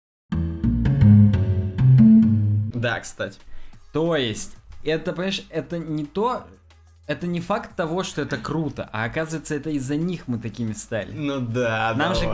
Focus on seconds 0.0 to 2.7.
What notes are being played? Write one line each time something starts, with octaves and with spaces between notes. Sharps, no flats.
E2
A#1
C#3
G#2
F#2
C3
A3
G#2